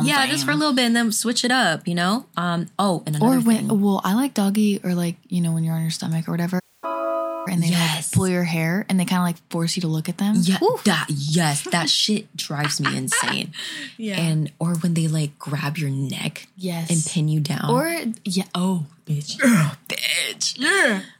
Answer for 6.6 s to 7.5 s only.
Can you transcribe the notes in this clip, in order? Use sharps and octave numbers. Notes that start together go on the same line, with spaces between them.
C#4 E4 B5 D#6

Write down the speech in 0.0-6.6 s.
What yeah, just for a little bit and then switch it up, you know? Um oh, and another Or when, thing. well, I like doggy, or like you know when you're on your stomach or whatever,